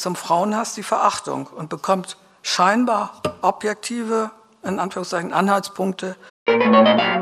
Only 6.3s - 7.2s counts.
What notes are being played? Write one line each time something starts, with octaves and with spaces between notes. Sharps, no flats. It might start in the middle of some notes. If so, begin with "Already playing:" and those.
A#2 A#4
B4
A3
C#5
A#2 D#5
F#3 F5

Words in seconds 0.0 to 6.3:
zum Frauenhass die Verachtung und bekommt scheinbar objektive, in Anführungszeichen, Anhaltspunkte